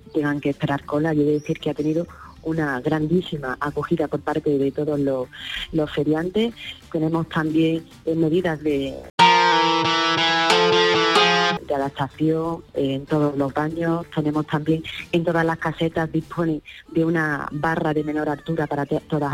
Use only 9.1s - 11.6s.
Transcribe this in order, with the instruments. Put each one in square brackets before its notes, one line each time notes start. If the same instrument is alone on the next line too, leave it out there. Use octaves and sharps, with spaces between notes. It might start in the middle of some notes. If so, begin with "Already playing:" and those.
[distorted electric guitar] F3 [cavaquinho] A#4
[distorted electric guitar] E3
E3
E3
[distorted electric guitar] F3 [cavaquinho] A4
[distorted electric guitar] F3
E3
[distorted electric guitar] F3 [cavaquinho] G#4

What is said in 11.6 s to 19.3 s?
adaptación en todos los baños. Tenemos también en todas las casetas dispone de una barra de menor altura para todas